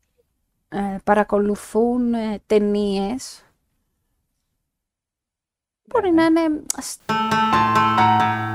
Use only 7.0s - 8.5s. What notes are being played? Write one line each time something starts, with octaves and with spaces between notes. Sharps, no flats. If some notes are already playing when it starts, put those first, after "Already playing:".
A3
A3
A2 A5 C6
A3
A2 F#5 A#5
A2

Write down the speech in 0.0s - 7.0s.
ε, παρακολουθούν ε, ταινίες. Μπορεί να είναι